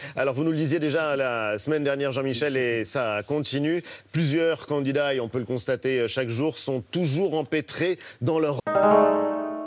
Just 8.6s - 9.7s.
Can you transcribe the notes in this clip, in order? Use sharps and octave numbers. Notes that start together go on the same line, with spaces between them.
D#4
G3
G#3
A3